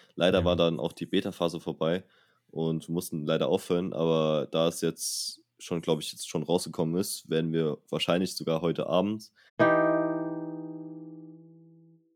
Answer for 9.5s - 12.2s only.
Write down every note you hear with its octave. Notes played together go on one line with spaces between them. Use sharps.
E3 D#4 G4